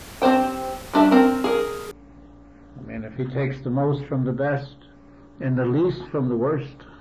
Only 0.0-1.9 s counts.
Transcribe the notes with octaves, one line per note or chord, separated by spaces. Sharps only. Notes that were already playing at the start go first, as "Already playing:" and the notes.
C4 G4 C5 G5
G3 D4 E5
C4 A#4
G#4 A#4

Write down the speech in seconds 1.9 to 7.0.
I mean, if he takes the most from the best and the least from the worst,